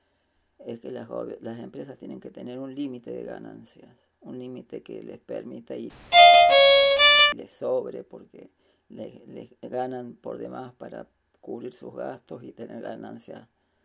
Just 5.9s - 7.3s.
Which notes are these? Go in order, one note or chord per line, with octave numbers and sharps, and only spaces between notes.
D#5 F5
C#5
D5